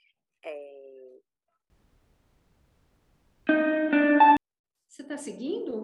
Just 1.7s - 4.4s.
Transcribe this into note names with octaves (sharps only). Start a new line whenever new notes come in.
D#4
D4
A5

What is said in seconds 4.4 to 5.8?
Você está seguindo?